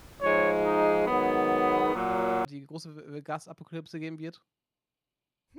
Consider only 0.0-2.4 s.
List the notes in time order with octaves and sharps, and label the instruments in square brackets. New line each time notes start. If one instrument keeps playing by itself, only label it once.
[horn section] G#2 F3 G#3 C#5
D#4
G#2 D#3 F#3 B3
A#2 F#3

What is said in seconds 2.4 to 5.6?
die große Gasapokalypse geben wird.